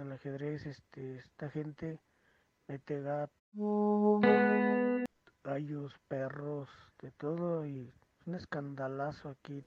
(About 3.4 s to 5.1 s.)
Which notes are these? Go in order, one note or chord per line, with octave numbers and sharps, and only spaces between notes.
G#3
B3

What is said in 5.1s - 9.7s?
gallos, perros, de todo y un escandalazo aquí